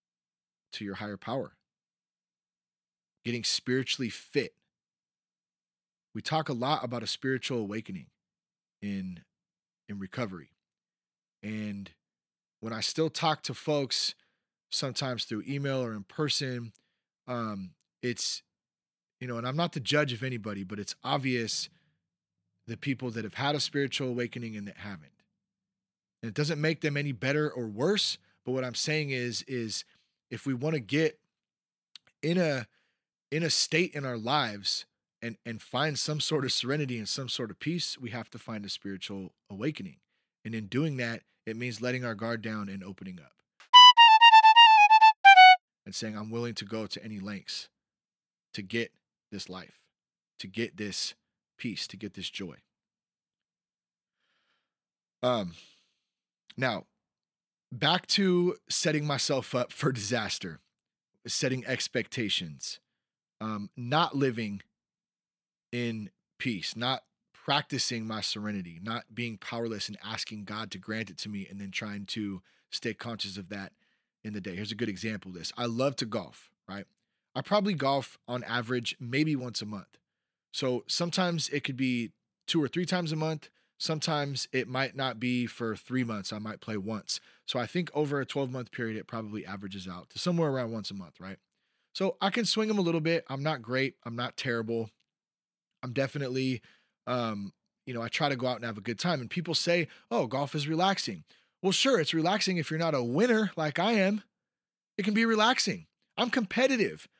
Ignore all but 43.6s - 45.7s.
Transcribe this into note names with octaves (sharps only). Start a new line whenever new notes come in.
B5
A#5
A5
A#5
A5
A5
A#5
A5
G#5
A5
A5
G5
F#5